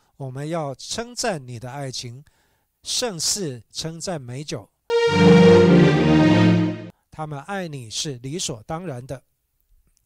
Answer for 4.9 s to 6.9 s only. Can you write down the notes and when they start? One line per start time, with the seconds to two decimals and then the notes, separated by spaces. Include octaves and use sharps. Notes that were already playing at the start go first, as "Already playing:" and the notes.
Already playing: A#4
5.06 G2 D3 F3
5.34 G2 F3
5.62 D#2 D3 F3 G4
5.90 D#2 D#3 D#4
6.18 A2 F3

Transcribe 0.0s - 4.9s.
我们要称赞你的爱情，胜似称赞美酒。